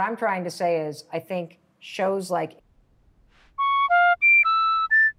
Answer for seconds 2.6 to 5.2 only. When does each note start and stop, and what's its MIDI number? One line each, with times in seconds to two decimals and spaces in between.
3.58 3.88 85
3.89 4.13 77
4.22 4.42 98
4.44 4.85 88
4.91 5.07 93